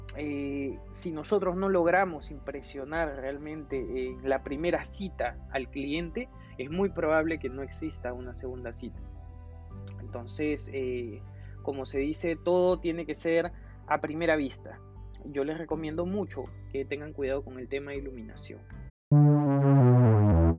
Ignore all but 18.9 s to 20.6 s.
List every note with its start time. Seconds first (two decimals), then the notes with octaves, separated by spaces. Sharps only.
19.11 D3
19.46 C#3
19.81 B2
20.06 A2
20.15 G#2
20.32 E2